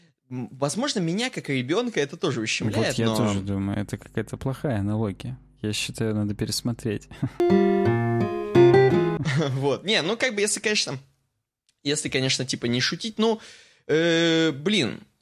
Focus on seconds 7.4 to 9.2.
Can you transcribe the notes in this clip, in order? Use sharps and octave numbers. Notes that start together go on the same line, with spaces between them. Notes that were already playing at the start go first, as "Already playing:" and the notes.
Already playing: F4
G3
A#2
G#3
C3 F4
G4
E3 G#3 F4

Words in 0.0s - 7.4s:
Возможно, меня как ребенка это тоже ущемляет. Вот я но... тоже думаю, это какая-то плохая аналогия. Я считаю, надо пересмотреть.